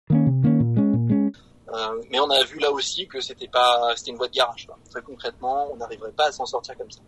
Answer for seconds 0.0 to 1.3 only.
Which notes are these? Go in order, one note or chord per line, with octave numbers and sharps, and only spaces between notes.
D#3 A#3 C#4
C3
D#3 A#3 C#4
A#2
G#3 C#4
A#2
G#3 C#4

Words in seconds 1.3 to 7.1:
Euh, mais on a vu là aussi que c'était pas, c'était une voie de garage. Très concrètement, on n'arriverait pas à s'en sortir comme ça.